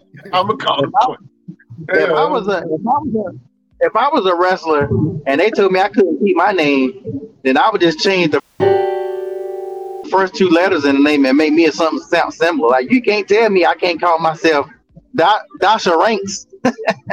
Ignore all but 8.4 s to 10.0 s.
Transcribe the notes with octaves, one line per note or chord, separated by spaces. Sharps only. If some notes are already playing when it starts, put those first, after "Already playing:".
F#4 G4 A4 D5